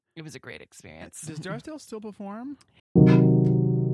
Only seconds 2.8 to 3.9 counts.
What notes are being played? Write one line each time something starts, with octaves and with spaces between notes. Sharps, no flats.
C3 D#3 F#3